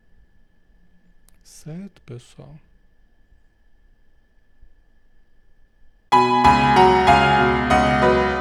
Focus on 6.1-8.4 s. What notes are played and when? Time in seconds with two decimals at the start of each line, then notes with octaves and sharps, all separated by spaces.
6.12 B2 G#5 B5
6.44 C#2 G#5 B5
6.76 F#3 F#5 A#5
7.07 C#2 F5 G#5
7.38 B2
7.70 C#2 D#5 F#5
8.02 F#3 B4 D#5